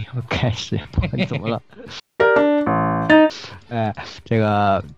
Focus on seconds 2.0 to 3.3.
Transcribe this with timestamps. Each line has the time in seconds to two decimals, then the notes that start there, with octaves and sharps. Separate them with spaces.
2.20 G4 A#4 D5
2.36 D4
2.66 A1
3.10 D#4 A6